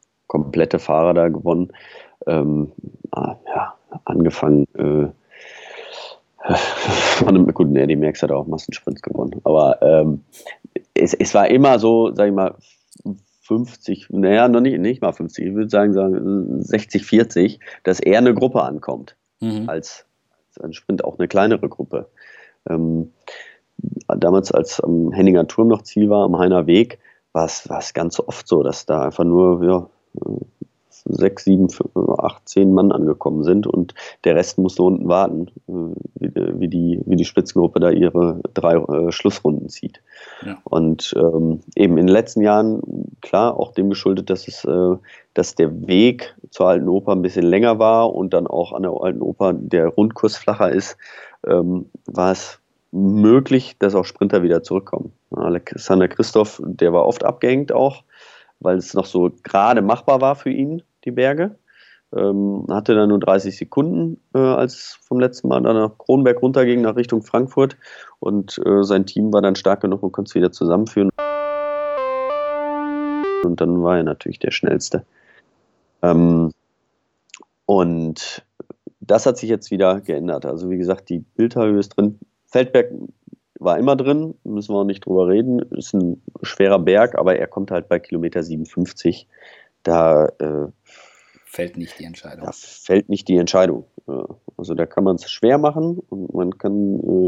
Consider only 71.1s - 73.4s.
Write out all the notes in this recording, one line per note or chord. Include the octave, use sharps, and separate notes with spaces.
D4
C4
D4
G4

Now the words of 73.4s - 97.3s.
Und dann war er natürlich der Schnellste. Ähm, und das hat sich jetzt wieder geändert. Also wie gesagt, die Bildhöhe ist drin. Feldberg war immer drin, müssen wir auch nicht drüber reden. Ist ein schwerer Berg, aber er kommt halt bei Kilometer 57. Da äh, Fällt nicht die Entscheidung. da fällt nicht die Entscheidung. Also da kann man es schwer machen und man kann